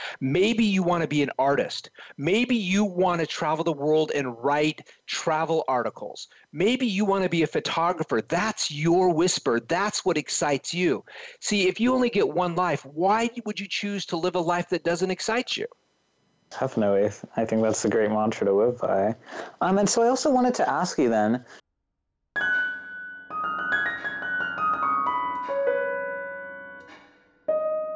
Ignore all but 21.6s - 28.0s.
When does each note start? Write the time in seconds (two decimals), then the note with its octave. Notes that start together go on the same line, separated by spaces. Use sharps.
22.36 G#6
22.41 F#6
23.30 D#6
23.44 F6
23.59 F#6
23.72 G#6
23.86 A#6
24.04 G#6
24.22 F#6
24.40 F6
24.58 D#6
24.73 D#6
24.83 C#6
25.06 B5
25.48 C#5
25.67 B4
27.48 D#5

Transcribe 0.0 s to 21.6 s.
Maybe you want to be an artist. Maybe you want to travel the world and write travel articles. Maybe you want to be a photographer. That's your whisper. That's what excites you. See if you only get one life why would you choose to live a life that doesn't excite you Definitely. I think that's a great mantra to live by. Um, and so I also wanted to ask you then